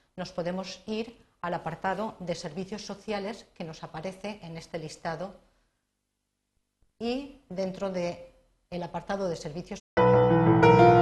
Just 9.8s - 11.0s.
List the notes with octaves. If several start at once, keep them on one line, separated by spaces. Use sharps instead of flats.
B1 B4
B1
E3
A2
B1 A#4
F4